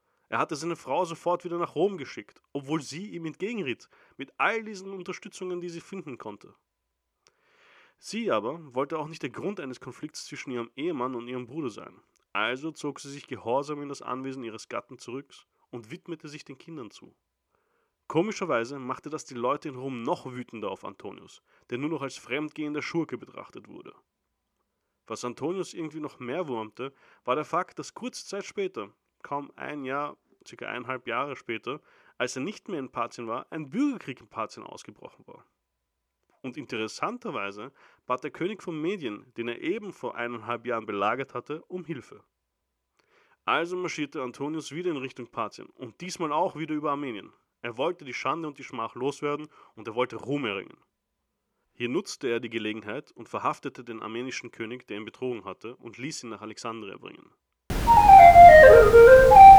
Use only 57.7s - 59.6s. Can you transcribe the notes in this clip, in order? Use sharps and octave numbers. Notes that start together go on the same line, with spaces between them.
A#5
G#5
G5
F5
F5
D#5
C5
G#4
A#4
G#4
A#4
C5
G#5
G5